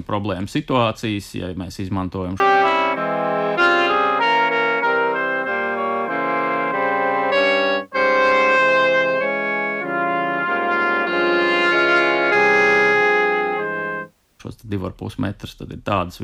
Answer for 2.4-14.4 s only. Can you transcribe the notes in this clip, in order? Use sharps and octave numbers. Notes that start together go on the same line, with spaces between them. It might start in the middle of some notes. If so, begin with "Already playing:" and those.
Already playing: C3 G3 C#4 G4
E4
E3 G#3 C4
C#3 G3 C4 F4
G#4
E3 A#3 C#4 A#4
A#4
E3 G3 C4 A#4
C5
A#2 G3 A#3 C5
C#5
C#3 E3 A#3 C#4 C5
C#3 G3 C4
G2 G3 C#4 C#5
G#2 G3 C#4 C5
C3 E3 G#3
E3 G#3 C#4 C#5
C#3 E3 G3 C#4 F4
G#2 G3 A#3 C#4
G2 F3 G#3 C#4 F4
E3 G#3 C#4
C3 E3 G3 C#4 G#4
G2 F3 C4
G2 E3 G#3 C5